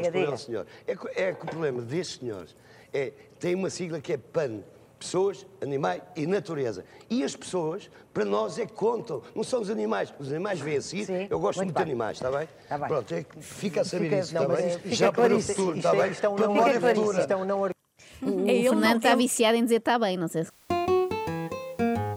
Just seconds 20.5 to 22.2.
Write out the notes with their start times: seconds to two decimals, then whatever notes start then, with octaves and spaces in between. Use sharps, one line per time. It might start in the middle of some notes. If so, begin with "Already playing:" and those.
20.70 F4
20.88 F#4
21.11 A4
21.27 E3
21.52 C5
21.79 A#3
21.95 G#2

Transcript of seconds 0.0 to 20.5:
responder diga. ao senhor. É, que- é que o problema destes senhores é tem uma sigla que é PAN, Pessoas, animais e natureza. E as pessoas, para nós, é que contam. Não são os animais. Os animais vêm a seguir. Sim, Eu gosto muito de animais, está bem? Tá bem. Pronto, é fica a saber Fica- isso, não, está bem? fica Já para o futuro, está é- bem? é um não isto é um não O É, ele Fernando não- está ele- viciado em dizer está bem, não sei se